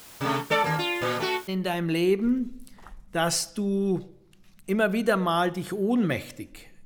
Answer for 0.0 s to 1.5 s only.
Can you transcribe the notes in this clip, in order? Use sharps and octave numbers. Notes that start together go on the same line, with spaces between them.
C3 A3
G#3 A4 D5
D#2 B2 A#3
F4
A#2
A3 F#4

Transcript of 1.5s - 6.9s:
in deinem Leben, dass du immer wieder mal dich ohnmächtig